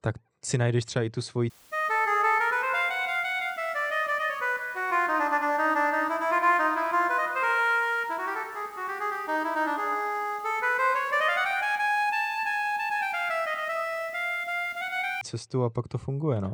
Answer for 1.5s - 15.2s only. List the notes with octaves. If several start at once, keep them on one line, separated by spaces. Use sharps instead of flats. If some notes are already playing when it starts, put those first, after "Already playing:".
D#5
A4
G#4
A4
A#4
B4
C5
F5
F#5
F5
F#5
F5
E5
D5
D#5
D5
D#5
C#5
B4
F#4
F4
D#4
D4
D4
D4
D#4
D4
D#4
E4
E4
F4
F4
D#4
E4
F4
B4
D#5
C5
A#4
E4
F#4
G4
A4
G#4
F#4
G4
G#4
G4
D#4
E4
D#4
D4
G#4
A4
B4
C5
C#5
D5
D#5
F5
F#5
G5
G#5
G#5
A5
G#5
A5
G#5
G5
F5
E5
D#5
D#5
E5
F5
F5
F5
F#5
F#5
G5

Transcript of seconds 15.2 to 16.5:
cestu a pak to funguje, no.